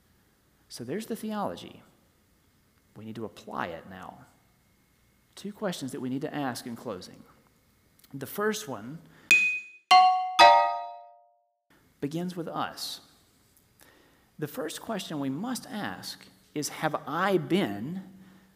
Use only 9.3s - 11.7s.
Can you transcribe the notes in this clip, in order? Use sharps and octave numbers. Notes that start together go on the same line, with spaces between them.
D#7
F#5 C#6 F7
D5 F5 G5 A#5 D#6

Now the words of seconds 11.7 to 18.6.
begins with us. The first question we must ask is Have I been